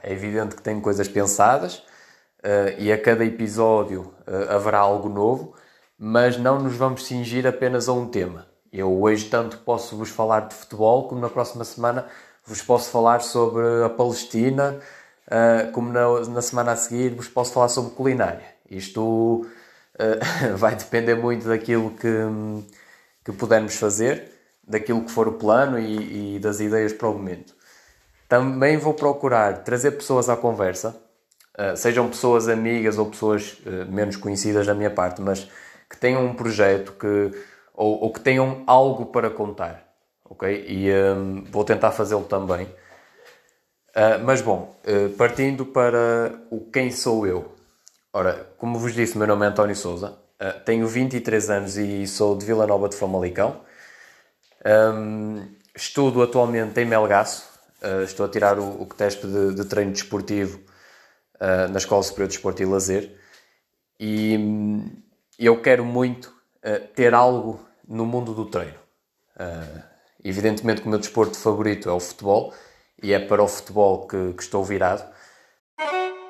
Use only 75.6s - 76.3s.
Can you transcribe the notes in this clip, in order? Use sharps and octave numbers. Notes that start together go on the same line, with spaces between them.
D#4
D4
F#4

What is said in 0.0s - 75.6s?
É evidente que tenho coisas pensadas uh, e a cada episódio uh, haverá algo novo, mas não nos vamos cingir apenas a um tema. Eu hoje tanto posso vos falar de futebol, como na próxima semana vos posso falar sobre a Palestina, uh, como na, na semana a seguir vos posso falar sobre culinária. Isto vai depender muito daquilo que, que pudermos fazer, daquilo que for o plano e, e, das ideias para o momento. Também vou procurar trazer pessoas à conversa, uh, sejam pessoas amigas ou pessoas uh, menos conhecidas da minha parte, mas que tenham um projeto que, ou, ou que tenham algo para contar. ok? E um, vou tentar fazê-lo também. mas bom, partindo para o quem sou eu. Ora, como vos disse, meu nome é António Souza, uh, tenho 23 anos e sou de Vila Nova de Famalicão. Um, estudo atualmente em Melgaço, uh, estou a tirar o, o teste de, de treino desportivo uh, na Escola Superior de Desporto e Lazer e um, eu quero muito ter algo no mundo do treino. evidentemente que o meu desporto favorito é o futebol e é para o futebol que, que estou virado,